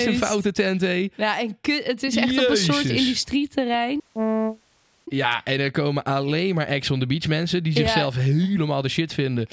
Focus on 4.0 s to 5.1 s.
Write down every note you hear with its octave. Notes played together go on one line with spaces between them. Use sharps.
A3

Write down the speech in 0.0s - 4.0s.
is een foute tent, hé. Ja, en het is echt op een soort industrieterrein.